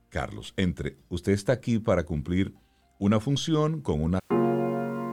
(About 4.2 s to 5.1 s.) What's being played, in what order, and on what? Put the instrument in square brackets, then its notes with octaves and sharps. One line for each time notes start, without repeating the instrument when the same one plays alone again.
[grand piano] C#3 F#3 A#3 F4